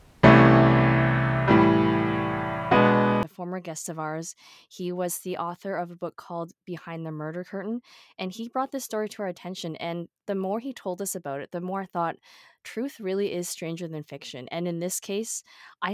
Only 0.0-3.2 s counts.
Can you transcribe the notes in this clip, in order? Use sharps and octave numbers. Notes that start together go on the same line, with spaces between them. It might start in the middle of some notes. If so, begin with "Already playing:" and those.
C2 C3 E3 A3 C#4
A2 E3 G3
B2 G#3 B3 D4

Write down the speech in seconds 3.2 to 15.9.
a former guest of ours. He was the author of a book called Behind the Murder Curtain, and he brought this story to our attention. And the more he told us about it, the more I thought, truth really is stranger than fiction. And in this case, I